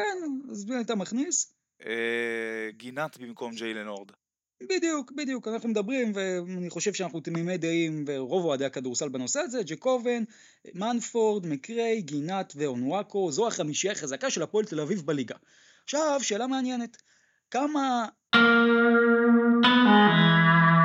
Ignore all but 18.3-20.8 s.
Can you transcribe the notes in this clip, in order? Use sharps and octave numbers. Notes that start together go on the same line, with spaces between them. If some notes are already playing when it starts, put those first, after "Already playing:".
A#3
B3
G#3
E3